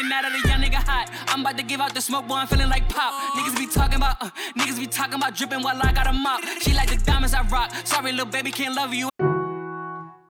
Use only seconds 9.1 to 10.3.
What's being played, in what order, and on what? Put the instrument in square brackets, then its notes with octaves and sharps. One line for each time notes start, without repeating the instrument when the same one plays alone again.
[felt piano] E3 F#4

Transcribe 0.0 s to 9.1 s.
And now that a young nigga hot, I'm about to give out the smoke, boy, I'm feeling like pop. Niggas be talking about, uh, niggas be talking about dripping while I got a mop. She like the diamonds I rock. Sorry, little baby, can't love you.